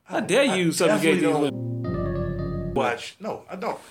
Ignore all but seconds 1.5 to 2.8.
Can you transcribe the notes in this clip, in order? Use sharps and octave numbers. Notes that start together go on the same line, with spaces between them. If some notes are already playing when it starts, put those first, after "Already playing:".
Already playing: A#2 G3 C4
G1 F#2 C#3 F3 D#5
D5
C#5
D5
G1 F#2 C#3 F3 D#5